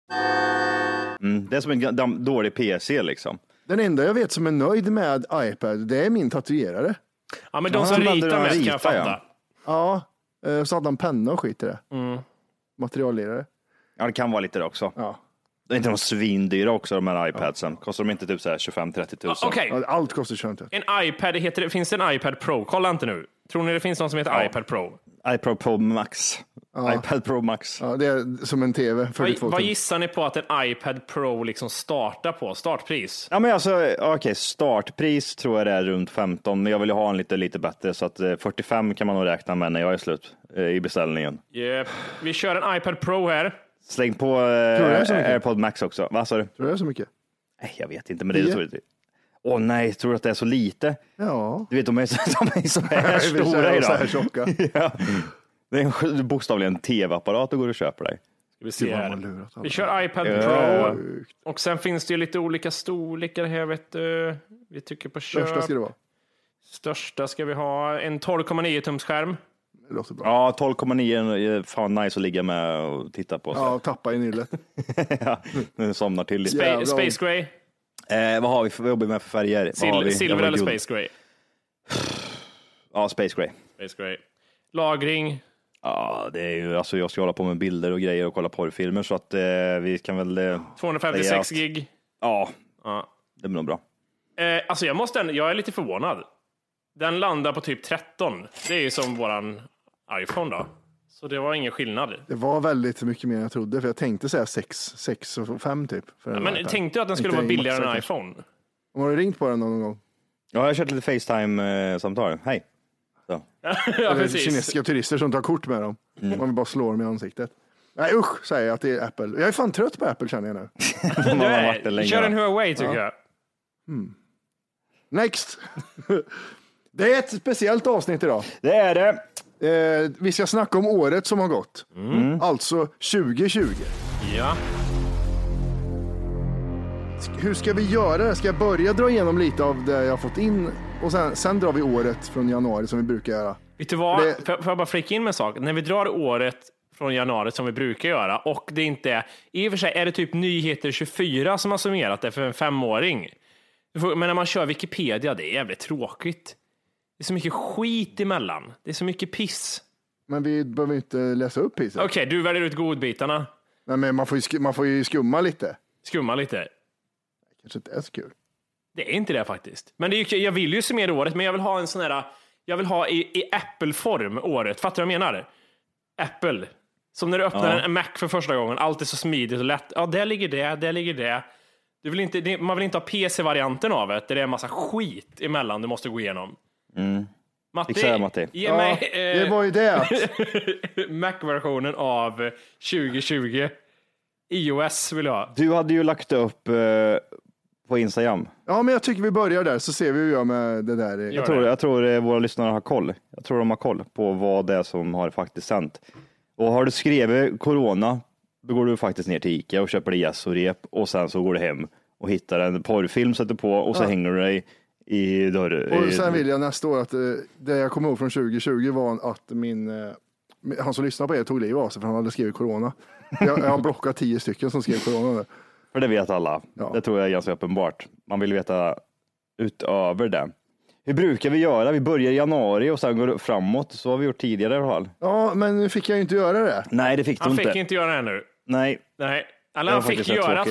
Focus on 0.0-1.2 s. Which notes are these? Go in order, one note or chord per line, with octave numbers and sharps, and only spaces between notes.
G#2 F3 B3 F#4 A5 G6